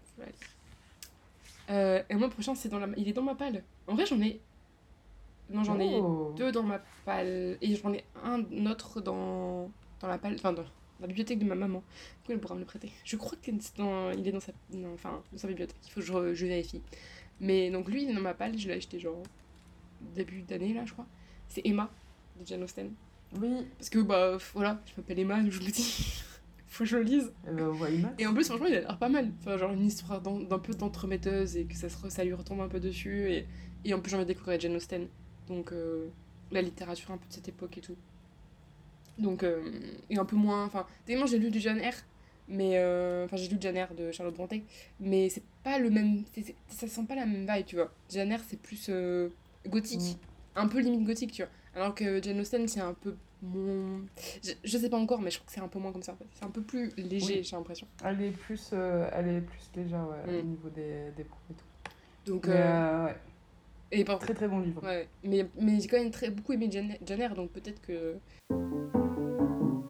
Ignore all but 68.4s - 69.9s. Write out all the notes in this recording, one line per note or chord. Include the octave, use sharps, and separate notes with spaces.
F2 C4
D3
F2 B3
D3
D2 C#4
C3 D#3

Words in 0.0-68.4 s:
Faut la lire. Euh, et moi, le prochain, c'est dans la... il est dans ma palle. En vrai, j'en ai. Non, j'en ai Oh. deux dans ma palle. Et j'en ai un autre dans, dans la palle. Enfin, dans la bibliothèque de ma maman. Du coup, elle pourra me le prêter. Je crois qu'il est dans, il est dans sa, non, enfin, dans sa bibliothèque. Il faut que je, je vérifie. Mais donc, lui, il est dans ma palle. Je l'ai acheté genre début d'année, là, je crois. C'est Emma de Jane Austen. Oui. Parce que, bah, voilà, je m'appelle Emma, donc je me dis, faut que je le lise. Eh ben, not Et en plus, franchement, il a l'air pas mal. Enfin, genre une histoire d'un peu d'entremetteuse et que ça, se, ça lui retombe un peu dessus. Et, et en plus, j'ai envie de découvrir Jane Austen. Donc, euh, la littérature un peu de cette époque et tout. Donc, euh, et un peu moins. Enfin, tellement j'ai lu du Jane Eyre, mais. euh, Enfin, j'ai lu Jane Eyre de Charlotte Brontë, mais c'est pas le même. c'est- c'est- ça sent pas la même vibe, tu vois. Jane Eyre, c'est plus euh, gothique. Un peu limite gothique, tu vois. Alors que Jane Austen, c'est un peu moins. Je, je sais pas encore, mais je crois que c'est un peu moins comme ça en fait. C'est un peu plus léger, Oui. j'ai l'impression. Elle est plus, euh, elle est plus légère ouais, au Mm. niveau des, des propos et tout. Donc, Mais, ouais, et par- très très bon livre. Ouais, mais, mais j'ai quand même très, beaucoup aimé Jane, Jane Eyre, donc peut-être que